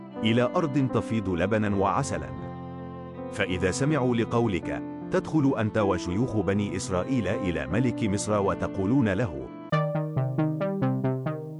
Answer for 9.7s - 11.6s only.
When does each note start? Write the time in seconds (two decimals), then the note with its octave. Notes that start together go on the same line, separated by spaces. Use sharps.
9.72 D#3 D5
9.95 D#3
10.16 C3
10.38 D#3
10.60 G3
10.82 C3
11.04 C3
11.26 D#3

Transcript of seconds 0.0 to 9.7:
إلى أرض تفيض لبنا وعسلا. فإذا سمعوا لقولك تدخل أنت وشيوخ بني إسرائيل إلى ملك مصر وتقولون له